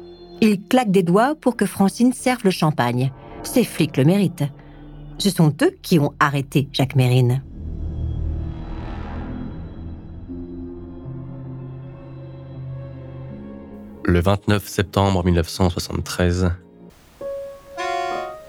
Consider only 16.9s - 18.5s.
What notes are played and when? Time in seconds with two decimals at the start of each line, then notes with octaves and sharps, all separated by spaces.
17.21 C#5
17.78 F4 F#4 F5
18.11 D#5 D#6